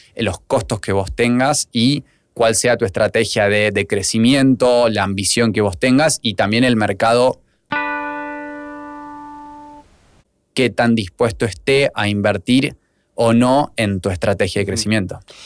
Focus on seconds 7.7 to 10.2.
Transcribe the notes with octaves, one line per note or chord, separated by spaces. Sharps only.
D4 B4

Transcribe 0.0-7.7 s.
eh, los costos que vos tengas y cuál sea tu estrategia de, de crecimiento, la ambición que vos tengas y también el mercado